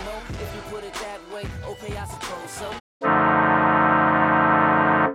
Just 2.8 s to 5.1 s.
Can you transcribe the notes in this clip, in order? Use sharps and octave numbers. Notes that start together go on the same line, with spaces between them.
F#2 D3 F3 A3 D#4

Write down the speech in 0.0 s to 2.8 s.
No, if you put it that way, okay, I suppose so.